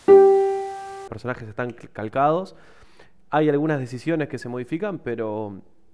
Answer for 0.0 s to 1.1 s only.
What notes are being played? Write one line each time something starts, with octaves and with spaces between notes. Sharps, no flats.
G4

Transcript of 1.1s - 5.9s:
personajes están calcados. Hay algunas decisiones que se modifican, pero